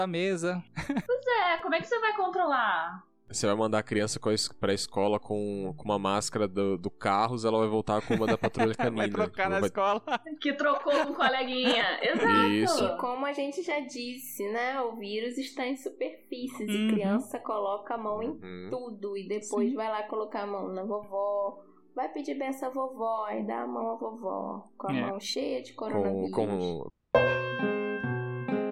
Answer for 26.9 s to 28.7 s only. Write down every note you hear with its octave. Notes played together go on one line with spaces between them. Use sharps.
B2 C5
G#3 C4
B2
G#3 C4